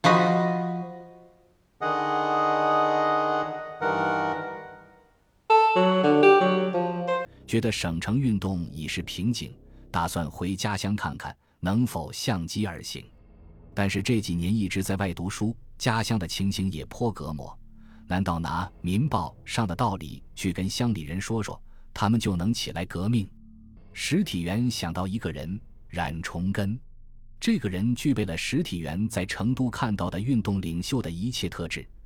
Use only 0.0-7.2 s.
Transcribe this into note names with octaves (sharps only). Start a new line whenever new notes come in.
F3 F#4 D#5 B5
D3 D#3 G#4 D#5 F#5
G2 D#3 E3 A#4 F#5
A4
F#3
D3
G4
F#3
F3
C5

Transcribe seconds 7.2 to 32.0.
觉得省城运动已是瓶颈，打算回家乡看看能否相机而行。但是这几年一直在外读书，家乡的情形也颇隔膜。难道拿《民报》上的道理去跟乡里人说说，他们就能起来革命？石体元想到一个人，冉崇根。这个人具备了石体元在成都看到的运动领袖的一切特质：